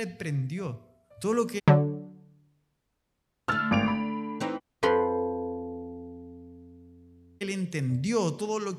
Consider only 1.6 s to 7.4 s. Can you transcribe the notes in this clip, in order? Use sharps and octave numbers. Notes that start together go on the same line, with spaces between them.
D3 F#3
D3 A3 E6 F6 A6
G#1 D7 F7
B5
E3 C4 D#4
F2 F3 B4 B5 C6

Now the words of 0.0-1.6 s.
le prendió, todo lo que